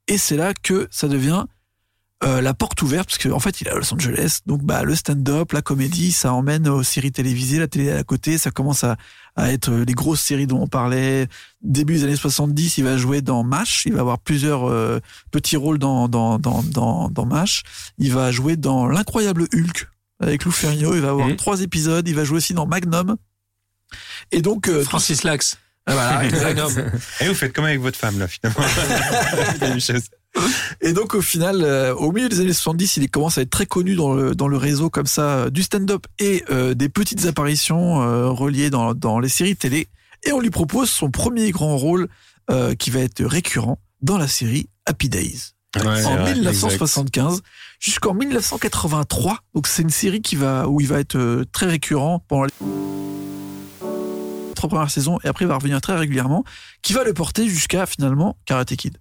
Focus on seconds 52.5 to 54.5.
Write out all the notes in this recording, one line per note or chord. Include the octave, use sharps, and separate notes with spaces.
G2 D3 G3
F#3 A3 D4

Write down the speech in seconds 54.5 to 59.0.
trois premières saisons et après il va revenir très régulièrement, qui va le porter jusqu'à finalement Karate Kid.